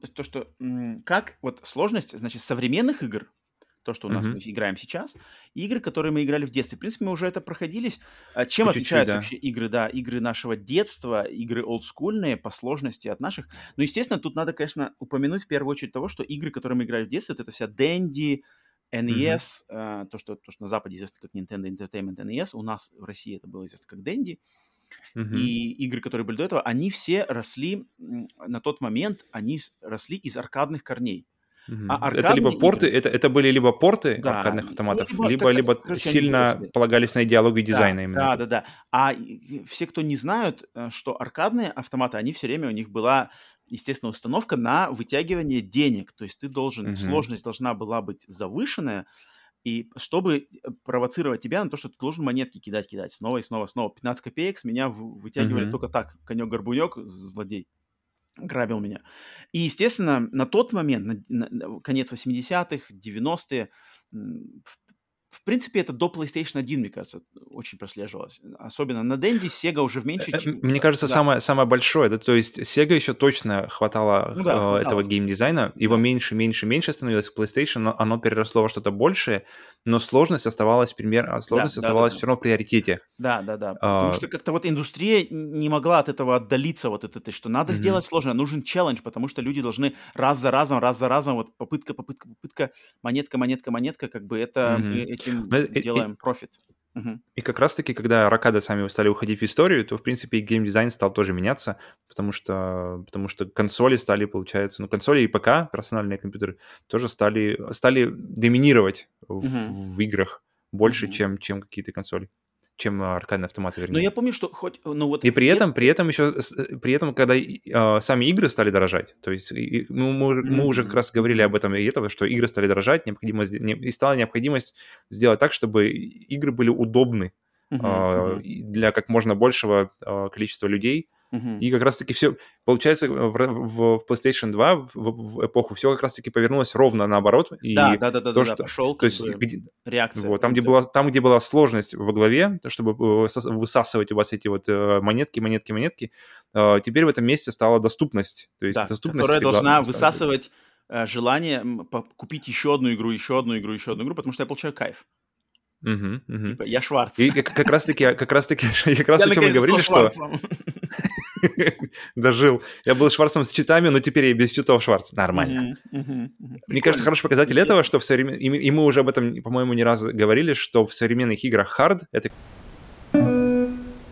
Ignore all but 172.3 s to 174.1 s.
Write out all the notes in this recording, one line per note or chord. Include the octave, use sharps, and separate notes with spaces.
D4
B2
B3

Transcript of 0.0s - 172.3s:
то, что как вот сложность, значит, современных игр, то, что у нас Мгм. мы играем сейчас, и игры, которые мы играли в детстве. В принципе, мы уже это проходились. А Чем чуть-чуть, отличаются да. вообще игры, да, игры нашего детства, игры олдскульные по сложности от наших? Ну, естественно, тут надо, конечно, упомянуть в первую очередь того, что игры, которые мы играли в детстве, вот это вся Dendy, NES, э, то, что, то, что на Западе известно как Nintendo Entertainment NES, у нас в России это было известно как Dendy, Мгм. и игры, которые были до этого, они все росли на тот момент, они росли из аркадных корней. Mm-hmm. А это либо порты, это, это были либо порты да. аркадных автоматов, ну, либо, либо, либо короче, сильно полагались на идеологию дизайна да, именно. Да, да, да. А все, кто не знают, э, что аркадные автоматы, они все время у них была естественно, установка на вытягивание денег. То есть ты должен, mm-hmm. сложность должна была быть завышенная, и чтобы провоцировать тебя на то, что ты должен монетки кидать, кидать снова и снова, снова. 15 копеек с меня вытягивали mm-hmm. только так. Конек-горбунек, злодей, грабил меня. И, естественно, на тот момент, на, на конец 80-х, 90-е, в в принципе, это до PlayStation 1, мне кажется, очень прослеживалось. Особенно на Денди Sega уже в меньше... Э, мне кажется, да. самое, самое большое, да, то есть Sega еще точно хватало, ну, да, э, хватало. этого геймдизайна, его меньше, меньше, меньше становилось в PlayStation, но оно переросло во что-то большее, но сложность оставалась, пример, а сложность да, оставалась да, да, все равно в приоритете. Да, да, да, потому а... что как-то вот индустрия не могла от этого отдалиться, вот от этой, что надо mm-hmm. сделать сложно, нужен челлендж, потому что люди должны раз за разом, раз за разом, вот попытка, попытка, попытка, монетка, монетка, монетка, как бы это mm-hmm. Этим но, делаем профит. Угу. И как раз-таки, когда Ракада сами стали уходить в историю, то, в принципе, и геймдизайн стал тоже меняться, потому что, потому что консоли стали, получается, ну, консоли и ПК, персональные компьютеры, тоже стали, стали доминировать угу. в, в играх больше, угу. чем, чем какие-то консоли чем аркадные автоматы, вернее. Но я помню, что хоть... Ну, вот и при этом, при этом еще, при этом, когда э, сами игры стали дорожать, то есть и, ну, мы, mm-hmm. мы уже как раз говорили об этом и этого, что игры стали дорожать, необходимо, не, и стала необходимость сделать так, чтобы игры были удобны uh-huh, э, для как можно большего э, количества людей, Uh-huh. И как раз-таки все, получается, в, в, в PlayStation 2 в, в эпоху все как раз-таки повернулось ровно наоборот. И да, да, да, да, то, да, что, пошел то есть, где, реакция. Вот, там, где была, там, где была сложность во главе, чтобы э, высасывать у вас эти вот э, монетки, монетки, монетки, э, теперь в этом месте стала доступность. То есть да, доступность которая должна высасывать желание купить еще одну игру, еще одну игру, еще одну игру, потому что я получаю кайф. Угу, угу. Типа, я Шварц. И как, как раз-таки, как раз-таки, как раз о чем мы говорили, что... Дожил. Я был Шварцем с читами, но теперь я без читов Шварц. Нормально. Мне кажется, хороший показатель этого, что в современ... И мы уже об этом, по-моему, не раз говорили, что в современных играх хард— это